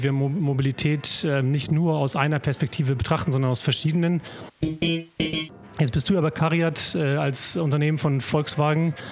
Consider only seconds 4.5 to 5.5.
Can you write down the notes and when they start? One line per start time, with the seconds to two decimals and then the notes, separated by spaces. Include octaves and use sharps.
4.63 D#3
4.82 E3
5.20 D#3
5.33 D#3